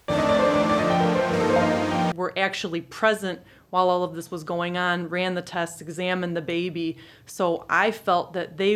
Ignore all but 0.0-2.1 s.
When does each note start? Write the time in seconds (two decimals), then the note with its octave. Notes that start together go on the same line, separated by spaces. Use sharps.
0.08 F2 D#3 A3 D4 D5
0.18 D#5
0.29 D5
0.39 C5
0.54 D5
0.69 D3 F3 A3 D5
0.79 D#5
0.90 G5
1.00 A#4
1.15 C5
1.30 G2 F3 A#3 D#4 A#4
1.40 A4
1.50 C5
1.56 F5
1.61 D#5
1.91 G5